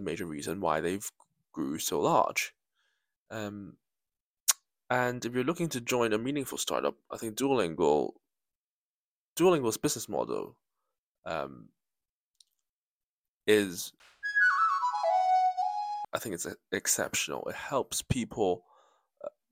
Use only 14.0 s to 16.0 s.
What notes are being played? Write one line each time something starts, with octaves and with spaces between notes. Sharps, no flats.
G#6
F#6
C#6
E6
C#6
B5
G#5
E5
F#5
F#5
G#5